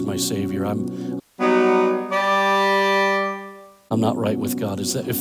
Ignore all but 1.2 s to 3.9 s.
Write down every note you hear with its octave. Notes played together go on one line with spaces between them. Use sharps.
F#3 G3 B3 D#4
G3 G4 D5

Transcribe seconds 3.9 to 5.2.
I'm not right with God. Is that, if